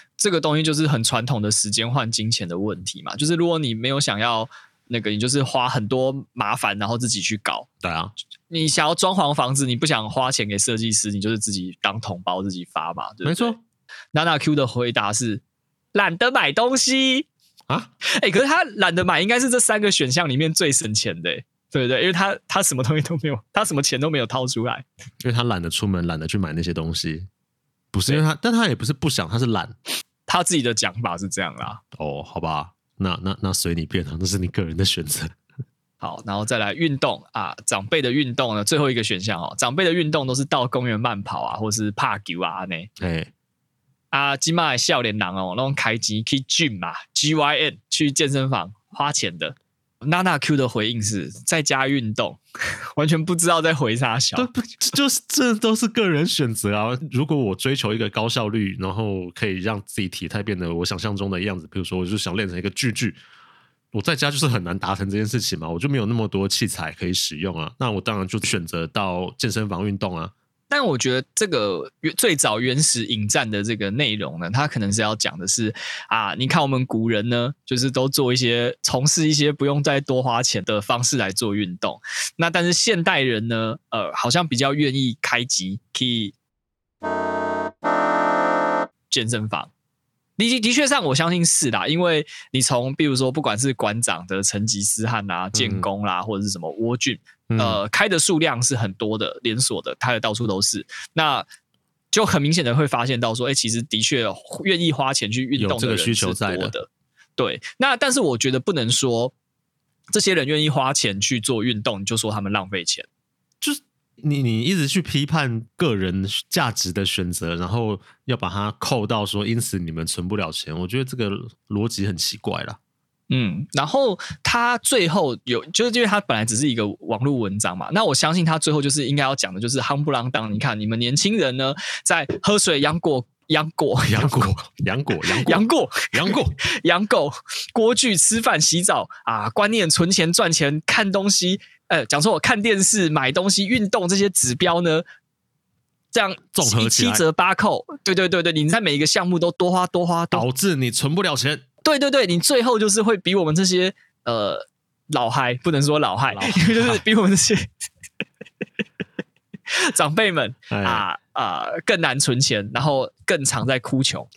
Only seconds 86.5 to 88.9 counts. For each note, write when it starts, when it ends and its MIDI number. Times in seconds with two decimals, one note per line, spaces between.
87.03 87.67 42
87.03 87.67 57
87.03 87.67 63
87.84 88.83 53
87.84 88.83 57
87.84 88.83 60
87.84 88.83 62
87.84 88.83 63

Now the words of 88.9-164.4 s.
健身房。的的确上，我相信是啦，因为你从比如说不管是馆长的成吉思汗啊、建功啦，嗯、或者是什么窝俊，呃，开的数量是很多的，连锁的，开的到处都是。那就很明显的会发现到说，哎、欸，其实的确愿意花钱去运动的人是多的，的的对。那但是我觉得不能说这些人愿意花钱去做运动，你就说他们浪费钱。就是你你一直去批判个人价值的选择，然后要把它扣到说，因此你们存不了钱，我觉得这个逻辑很奇怪啦。嗯，然后他最后有，就是因为他本来只是一个网络文章嘛，那我相信他最后就是应该要讲的，就是夯不啷当。你看，你们年轻人呢，在喝水养果、养果、 养果、养果、养果、养果、养狗、锅具、吃饭、洗澡啊，观念、存钱、赚钱、看东西，呃，讲说我看电视、买东西、运动这些指标呢，这样综合七折八扣，对对对对，你在每一个项目都多花多花，导致你存不了钱。对对对，你最后就是会比我们这些呃老嗨，不能说老嗨，因为就是比我们这些长辈们啊啊更难存钱，然后更常在哭穷。